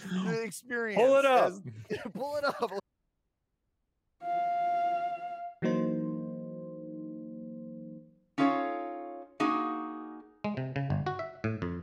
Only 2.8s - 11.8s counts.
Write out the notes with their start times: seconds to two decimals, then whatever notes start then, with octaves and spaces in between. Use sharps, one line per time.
4.23 F5
5.62 E3 F#3 A#3 D#4 C5
8.38 C#4 D#4 F4 A4 C#5
9.40 A#3 D#4 F#4 G#4
10.44 G#3
10.57 C3
10.76 C#3
10.90 G1
11.06 F#4
11.19 E5
11.44 A2
11.62 F2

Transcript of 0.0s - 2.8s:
the experience. Pull it up. as- pull it up.